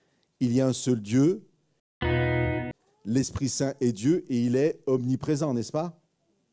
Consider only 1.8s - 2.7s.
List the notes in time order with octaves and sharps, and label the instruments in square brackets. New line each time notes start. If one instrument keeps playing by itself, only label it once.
[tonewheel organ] E2 B2 F4 [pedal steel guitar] B3 D#4